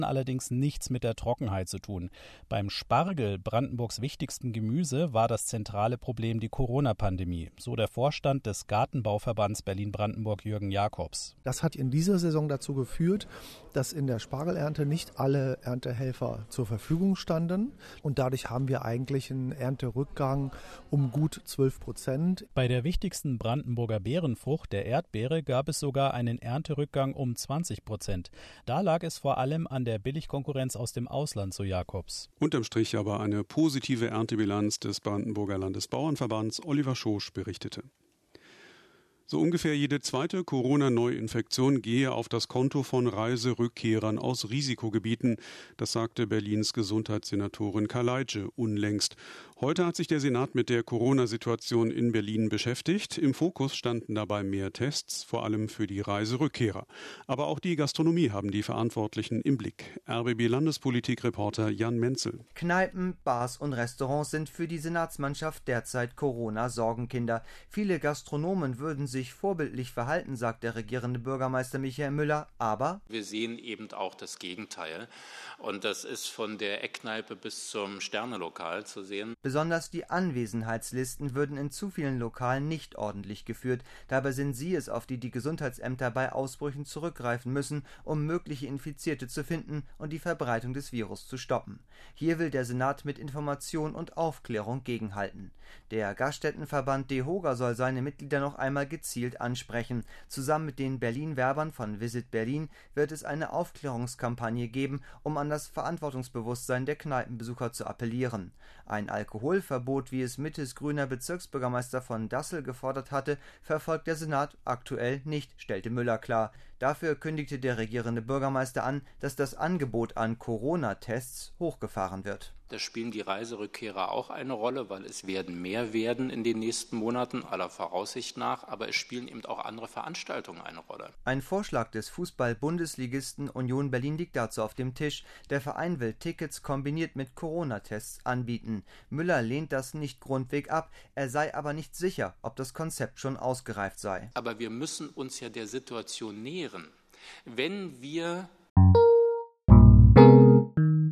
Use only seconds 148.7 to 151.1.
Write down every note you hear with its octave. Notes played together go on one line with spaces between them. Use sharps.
F#2
A#4
B1 G2 A#2
C3 G#3 B3 G#4 A#4
D#3